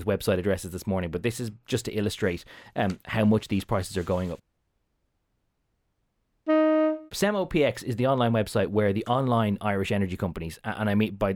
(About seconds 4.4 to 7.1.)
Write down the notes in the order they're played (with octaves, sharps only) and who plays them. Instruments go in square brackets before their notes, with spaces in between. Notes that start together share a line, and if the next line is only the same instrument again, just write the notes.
[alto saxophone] D#4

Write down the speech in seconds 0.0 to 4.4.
website addresses this morning, but this is just to illustrate um, how much these prices are going up.